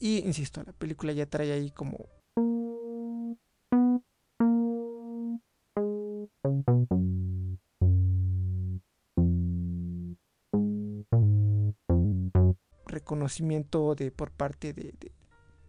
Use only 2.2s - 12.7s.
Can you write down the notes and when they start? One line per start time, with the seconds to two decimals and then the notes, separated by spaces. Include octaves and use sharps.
2.37 A#3
3.72 B3
4.40 A#3
5.77 G#3
6.45 C#3
6.68 B2
6.91 F#2
7.81 F#2
9.17 F2
10.53 G#2
11.12 A#2
11.22 G#2
11.89 F2
12.05 G#2
12.12 F#2
12.35 F#2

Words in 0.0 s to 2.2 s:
y insisto, la película ya trae ahí como